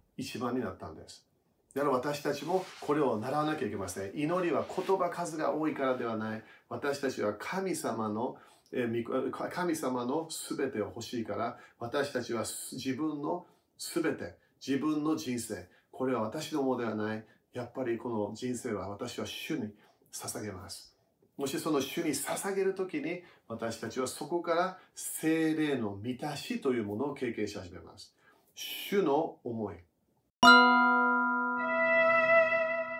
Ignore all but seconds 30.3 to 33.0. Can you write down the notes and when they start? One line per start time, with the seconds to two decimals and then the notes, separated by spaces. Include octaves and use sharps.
30.43 B3 F5 B5 D#6 F6
31.59 E5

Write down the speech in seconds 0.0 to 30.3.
一番になったんです。だから私たちもこれを習わなきゃいけません。祈りは言葉数が多いからではない。私たちは神様の神様の全てを欲しいから、私たちは自分の全て、自分の人生、これは私のものではない。やっぱりこの人生は私は主に捧げます。もしその主に捧げるときに、私たちはそこから精霊の満たしというものを経験し始めます。主の思い、